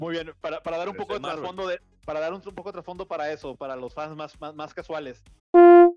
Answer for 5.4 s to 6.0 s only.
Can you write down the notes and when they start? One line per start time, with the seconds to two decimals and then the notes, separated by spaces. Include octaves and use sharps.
5.55 F4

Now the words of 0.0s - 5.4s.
Muy bien, para, dar un poco de trasfondo de, para dar un, poco de trasfondo para eso, para los fans más, más, casuales.